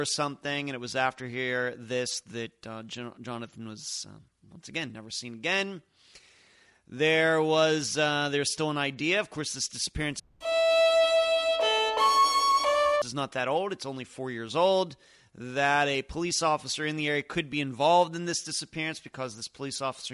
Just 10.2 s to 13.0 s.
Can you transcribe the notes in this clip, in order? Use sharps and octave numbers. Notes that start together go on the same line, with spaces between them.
E5
A4
C#6
D5